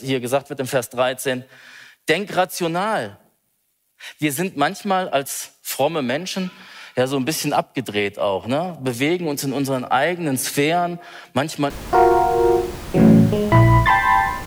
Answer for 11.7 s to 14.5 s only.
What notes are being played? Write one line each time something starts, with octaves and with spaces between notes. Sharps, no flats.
F4 F#4 A#4
A2 C#3 E3 F#3
G#3
A#1 E4 B5
G5 A5 B5 C6 A6